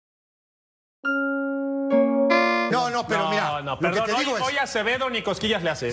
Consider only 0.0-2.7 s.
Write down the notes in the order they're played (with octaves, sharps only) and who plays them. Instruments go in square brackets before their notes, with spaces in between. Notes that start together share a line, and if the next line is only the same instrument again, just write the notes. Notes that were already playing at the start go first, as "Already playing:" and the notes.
[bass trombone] C#4 [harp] F6
[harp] A#3 C#5
[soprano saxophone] F4 [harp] D5